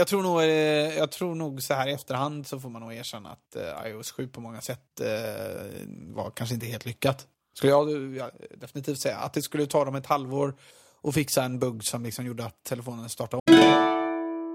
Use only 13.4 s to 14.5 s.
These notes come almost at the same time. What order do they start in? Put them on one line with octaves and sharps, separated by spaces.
E4 F#5 A4 D5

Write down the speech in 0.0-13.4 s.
jag tror, nog, eh, jag tror nog så här i efterhand så får man nog erkänna att eh, iOS 7 på många sätt eh, var kanske inte helt lyckat. Skulle jag, jag definitivt säga. Att det skulle ta dem ett halvår och fixa en bugg som liksom gjorde att telefonen startade